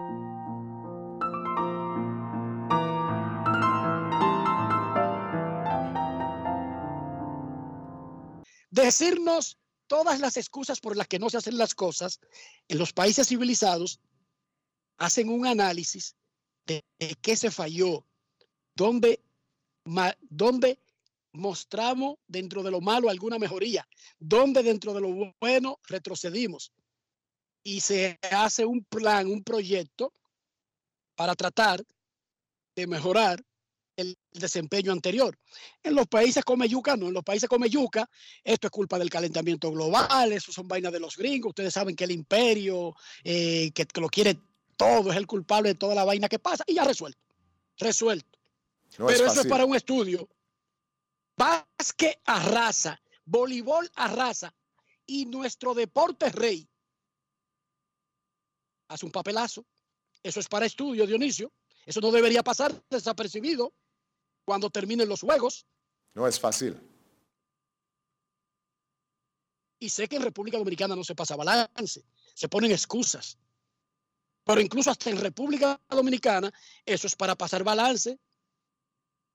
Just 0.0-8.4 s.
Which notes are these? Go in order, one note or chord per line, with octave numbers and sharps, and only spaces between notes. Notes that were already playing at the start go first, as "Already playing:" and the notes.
Already playing: F3 G5 A#5
A#2
A#2
F3
F3 E6
D6
C6
F3 A#5 D6
A#2
A#2
E3 A#5 D6
A2
A2 E6
F6
C6 E6
E3
A#5
G3 A5 C6
C6 E6
A2
C6 E6
G3 D5 F5
E3
A5
F2 E5 G5
G5 A#5
F2
G5 A#5
F2 F5 A5
D3
D3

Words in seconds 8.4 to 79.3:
decirnos todas las excusas por las que no se hacen las cosas, en los países civilizados hacen un análisis de, qué se falló, dónde, dónde mostramos dentro de lo malo alguna mejoría, donde dentro de lo bueno retrocedimos. Y se hace un plan, un proyecto para tratar de mejorar el desempeño anterior. En los países como yuca, no, en los países como yuca, esto es culpa del calentamiento global, eso son vainas de los gringos, ustedes saben que el imperio, eh, que, lo quiere todo, es el culpable de toda la vaina que pasa, y ya resuelto, resuelto. Pero eso es para un estudio Básquet arrasa, voleibol arrasa y nuestro deporte rey hace un papelazo. Eso es para estudio, Dionisio. Eso no debería pasar desapercibido cuando terminen los juegos. No es fácil. Y sé que en República Dominicana no se pasa balance, se ponen excusas. Pero incluso hasta en República Dominicana, eso es para pasar balance